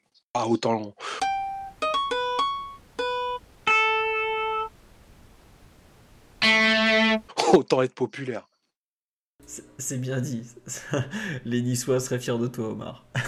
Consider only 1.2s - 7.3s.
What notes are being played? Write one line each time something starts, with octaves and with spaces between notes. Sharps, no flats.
G5
D#5
C#6
B4
C#6
B4
A4
A3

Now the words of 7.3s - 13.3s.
autant être populaire. C'est bien dit. Les Niçois seraient fiers de toi, Omar.